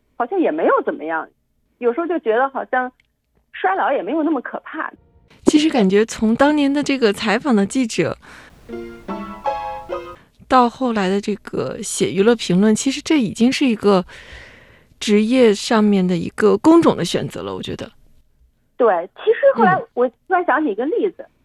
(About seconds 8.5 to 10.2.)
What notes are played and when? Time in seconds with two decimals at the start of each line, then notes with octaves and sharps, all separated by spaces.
8.69 A#3 F4
9.08 G3 G#3 E4 A5 C#6 E6
9.44 C5 E5 G#5 A#5 C#6
9.89 F4 B4 C5 D#6